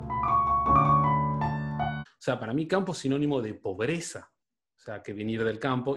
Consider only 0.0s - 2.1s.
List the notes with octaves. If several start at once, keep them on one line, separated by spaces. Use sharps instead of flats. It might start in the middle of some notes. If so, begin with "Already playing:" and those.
Already playing: C#2 B2 A3
B5
D6
C#6
C#6
D2 D3 A3 C#4 C#6
D6
C#6
B5
A5
F#5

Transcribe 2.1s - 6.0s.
sea, para mí campo es sinónimo de pobreza, o sea, que venir del campo.